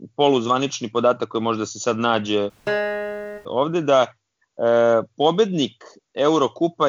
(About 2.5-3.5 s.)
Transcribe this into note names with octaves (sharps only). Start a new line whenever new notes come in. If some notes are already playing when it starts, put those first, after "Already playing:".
G#3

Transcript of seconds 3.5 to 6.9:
ovde, da e, pobednik Eurokupa